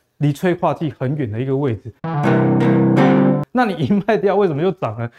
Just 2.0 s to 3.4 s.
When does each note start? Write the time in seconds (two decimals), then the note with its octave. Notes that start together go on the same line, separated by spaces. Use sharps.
2.04 E3
2.14 D3
2.23 G2 C3 E3 A#3
2.60 G2 E3 A#3
2.96 A#2 D3 G3 C4 G4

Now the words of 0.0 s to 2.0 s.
离催化剂很远的一个位置。